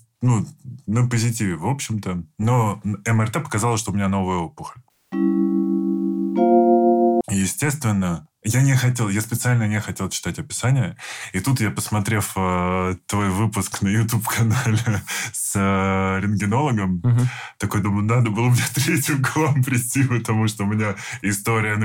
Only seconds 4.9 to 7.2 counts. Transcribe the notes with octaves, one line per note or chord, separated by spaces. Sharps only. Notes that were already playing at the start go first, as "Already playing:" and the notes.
G3 C#4 E4
A#3 F4 C5 F5